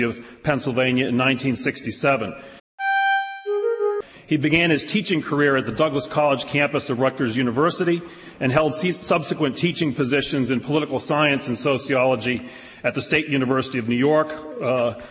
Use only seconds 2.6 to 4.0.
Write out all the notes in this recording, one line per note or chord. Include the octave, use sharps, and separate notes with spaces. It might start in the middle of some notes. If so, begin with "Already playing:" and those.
G5
G#4
A#4
G#4